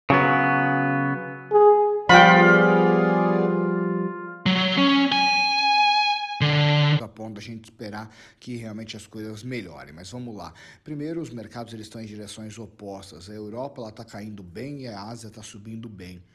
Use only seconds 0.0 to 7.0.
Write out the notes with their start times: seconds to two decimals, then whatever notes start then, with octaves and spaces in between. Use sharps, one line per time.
0.10 C#3 F#3 B3
1.52 G#4
2.09 F3 G3 B3 F4 G#4 D5 G5 B5
4.46 F#3
4.78 C#4
5.12 G#5
6.41 D3